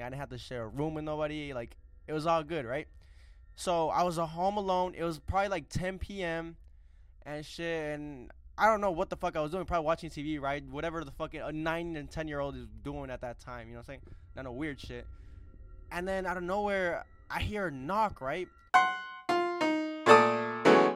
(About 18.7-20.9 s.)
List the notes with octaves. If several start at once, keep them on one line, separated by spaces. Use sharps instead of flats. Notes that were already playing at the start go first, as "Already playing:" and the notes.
F#5 C6
F4
D#4
A#2 A3 A4 D5 A5 D#6
E3 F#3 G#3 A3 B3 C#4